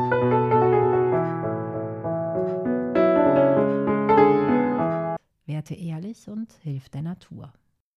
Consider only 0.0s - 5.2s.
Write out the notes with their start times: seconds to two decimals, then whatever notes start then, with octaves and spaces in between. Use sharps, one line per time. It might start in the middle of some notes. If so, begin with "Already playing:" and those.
Already playing: B2 A5
0.11 B4
0.21 B2
0.31 A4
0.51 B2 A4
0.62 F#4
0.72 G#4
0.82 B2
0.93 F#4
1.12 E3 E4
1.43 A2
1.74 A2
2.04 E3
2.35 F#3
2.65 B3
2.95 F#3 E4
3.16 D4
3.25 C#3
3.36 C#4
3.56 G#3
3.87 G#3
4.09 A4
4.17 D3 G#4
4.48 B3
4.78 E3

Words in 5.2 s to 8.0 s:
Werte ehrlich und hilf der Natur.